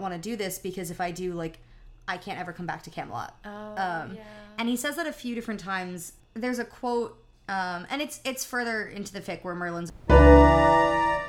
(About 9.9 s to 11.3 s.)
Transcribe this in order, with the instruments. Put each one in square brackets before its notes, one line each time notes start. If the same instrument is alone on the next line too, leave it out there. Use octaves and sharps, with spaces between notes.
[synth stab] C#2 D4 [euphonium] E3 [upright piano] B4 [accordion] D5 A#5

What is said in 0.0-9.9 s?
want to do this because if I do like I can't ever come back to Camelot. Oh, Um, yeah. And he says that a few different times. There's a quote, um, and it's it's further into the fic where Merlin's